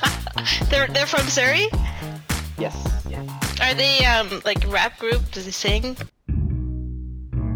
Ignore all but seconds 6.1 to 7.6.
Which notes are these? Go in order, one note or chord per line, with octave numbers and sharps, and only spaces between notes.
D#1 G#1 D2
B1
B1 A2